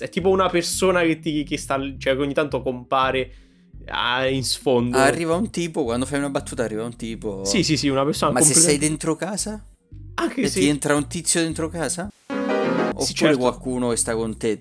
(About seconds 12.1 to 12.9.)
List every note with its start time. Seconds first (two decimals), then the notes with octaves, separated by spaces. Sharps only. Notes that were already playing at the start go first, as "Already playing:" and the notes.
12.30 G#3 B3 C#4
12.49 G4 A#4 B4 D#5 G5
12.63 C#3 F3 A#3 C4
12.78 A3 C#4 D#4 F4 F#4 G#4